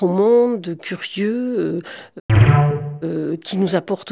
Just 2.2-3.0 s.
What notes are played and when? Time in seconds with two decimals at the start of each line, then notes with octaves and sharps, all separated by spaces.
2.30 A2
2.35 G2
2.41 B2
2.46 D3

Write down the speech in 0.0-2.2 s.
au monde, curieux,